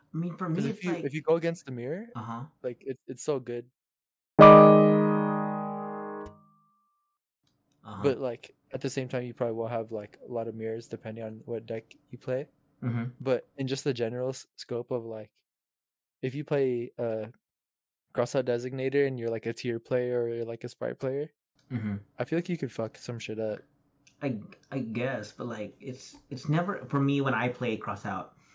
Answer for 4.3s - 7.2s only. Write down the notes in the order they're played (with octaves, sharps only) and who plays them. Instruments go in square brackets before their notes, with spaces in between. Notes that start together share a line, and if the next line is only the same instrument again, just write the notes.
[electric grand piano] D#3 G#3 D5 D#5 B5 D6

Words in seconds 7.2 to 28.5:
uh huh. But like at the same time, you probably will have like a lot of mirrors depending on what deck you play. hmm But in just the general s- scope of like, if you play uh crossout designator and you're like a tier player or you're like a Spright player, hmm I feel like you could fuck some shit up. I I guess, but like it's it's never for me when I play Crossout.